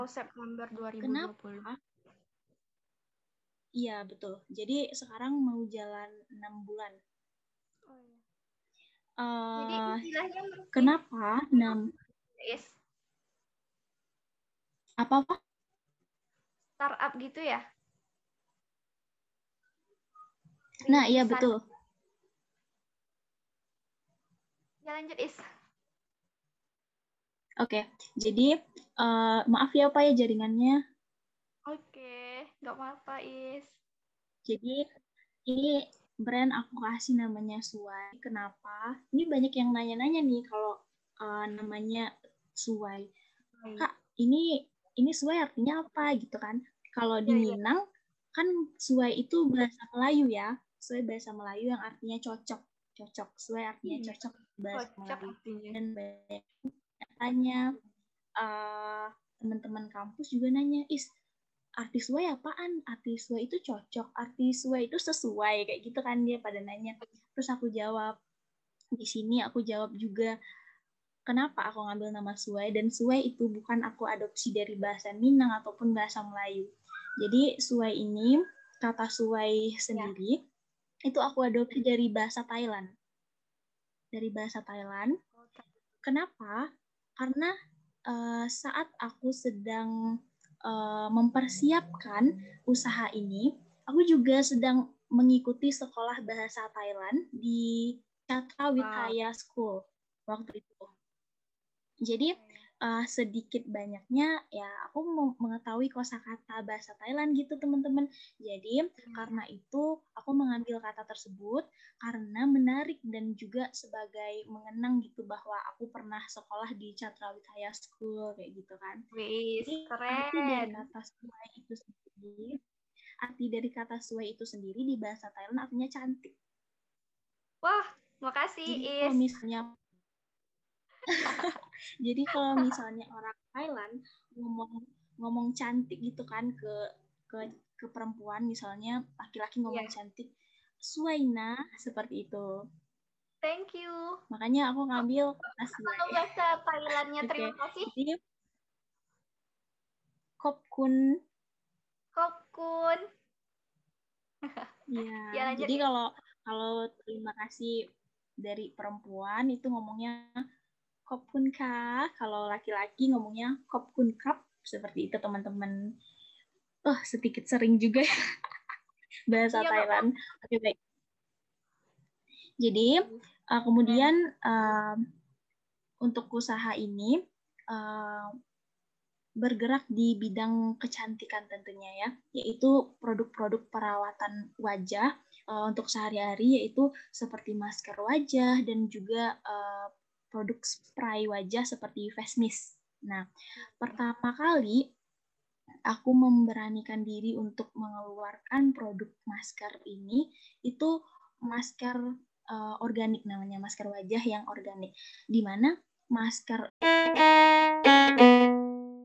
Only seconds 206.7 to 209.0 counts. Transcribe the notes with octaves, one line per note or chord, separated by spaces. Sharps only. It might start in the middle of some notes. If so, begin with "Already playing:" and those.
E4
D#4
C#4
B3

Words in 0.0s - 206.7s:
Oh, September 2020. Kenapa? Iya, betul. Jadi sekarang mau jalan enam bulan. Oh, iya. Uh, Jadi istilahnya kenapa enam? Yes. Apa apa? Startup gitu ya? Nah, iya betul. Ya lanjut Is. Oke, jadi uh, maaf ya Pak ya jaringannya. Oke, nggak apa-apa Is. Jadi ini brand aku kasih namanya Suai. Kenapa? Ini banyak yang nanya-nanya nih kalau uh, namanya Suai. Kak, ini ini Suai artinya apa gitu kan? Kalau di Iya, iya. Minang kan Suai itu bahasa Melayu ya. Suai bahasa Melayu yang artinya cocok. Cocok. Suai artinya Hmm. cocok bahasa Kocak Melayu. artinya. Dan banyak uh, teman-teman kampus juga nanya, "Is, arti Suai apaan? Arti Suai itu cocok, arti Suai itu sesuai." Kayak gitu kan dia pada nanya. Terus aku jawab. Di sini aku jawab juga kenapa aku ngambil nama Suai dan Suai itu bukan aku adopsi dari bahasa Minang ataupun bahasa Melayu. Jadi Suai ini kata Suai sendiri itu aku adopsi dari bahasa Thailand. Dari bahasa Thailand. Kenapa? Karena uh, saat aku sedang uh, mempersiapkan usaha ini, aku juga sedang mengikuti sekolah bahasa Thailand di Chatra Witaya School waktu itu. Jadi uh, sedikit banyaknya ya aku mengetahui kosakata bahasa Thailand gitu teman-teman. Jadi hmm. karena itu aku mengambil kata tersebut karena menarik dan juga sebagai mengenang gitu bahwa aku pernah sekolah di Chatrawitaya School kayak gitu kan. Wih, keren. Arti dari kata suai itu sendiri, arti dari kata suai itu sendiri di bahasa Thailand artinya cantik. Wah, makasih Jadi, Is. Kalau misalnya Jadi kalau misalnya orang Thailand ngomong ngomong cantik gitu kan ke ke ke perempuan misalnya laki-laki ngomong yeah. cantik suaina seperti itu. Thank you. Makanya aku ngambil nasi. Kalau bahasa Thailandnya okay. terima kasih. Jadi, kopkun. Kopkun. Iya. ya, jadi kalau kalau terima kasih dari perempuan itu ngomongnya kopkun ka. Kalau laki-laki ngomongnya kopkun kap. Seperti itu teman-teman. Oh, sedikit sering juga ya. bahasa iya, Thailand. Oke, okay, baik. Jadi, uh, kemudian uh, untuk usaha ini uh, bergerak di bidang kecantikan tentunya ya, yaitu produk-produk perawatan wajah uh, untuk sehari-hari yaitu seperti masker wajah dan juga uh, produk spray wajah seperti face mist. Nah, pertama kali aku memberanikan diri untuk mengeluarkan produk masker ini itu masker uh, organik namanya masker wajah yang organik di mana masker